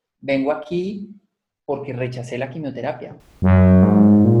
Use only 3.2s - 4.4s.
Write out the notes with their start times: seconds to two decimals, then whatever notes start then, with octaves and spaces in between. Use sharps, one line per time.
3.42 F#2
3.83 G#2
4.25 A#2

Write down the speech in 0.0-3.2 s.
vengo aquí porque rechacé la quimioterapia.